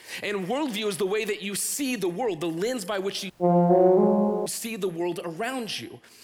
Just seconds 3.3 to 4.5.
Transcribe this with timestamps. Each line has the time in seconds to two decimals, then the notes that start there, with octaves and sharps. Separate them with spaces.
3.41 F3
3.69 F#3
3.97 G#3